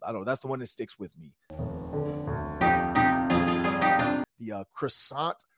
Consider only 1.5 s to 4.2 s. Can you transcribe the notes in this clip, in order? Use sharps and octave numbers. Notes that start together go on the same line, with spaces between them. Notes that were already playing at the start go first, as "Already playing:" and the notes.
Already playing: D#2
F1
D3
D2
F2 D#4 G4
C3 D#4 G4
F2 F4 G#4
F4 G#4
G3 F4 G#4
D#4 G4
C3 D4 F4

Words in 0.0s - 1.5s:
I don't know. That's the one that sticks with me.